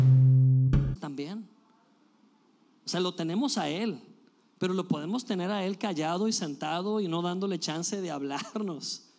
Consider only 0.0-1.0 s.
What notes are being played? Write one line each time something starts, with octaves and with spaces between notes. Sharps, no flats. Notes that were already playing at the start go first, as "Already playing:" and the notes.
Already playing: C3
C#3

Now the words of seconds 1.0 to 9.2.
también? O sea, lo tenemos a Él, pero lo podemos tener a Él callado y sentado y no dándole chance de hablarnos,